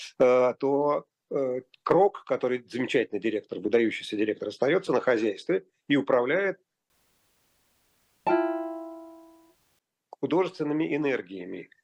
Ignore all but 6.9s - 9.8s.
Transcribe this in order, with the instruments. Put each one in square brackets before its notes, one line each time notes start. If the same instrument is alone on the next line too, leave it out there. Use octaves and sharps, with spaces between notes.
[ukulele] E4 F4 G5 A5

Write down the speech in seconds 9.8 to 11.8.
художественными энергиями.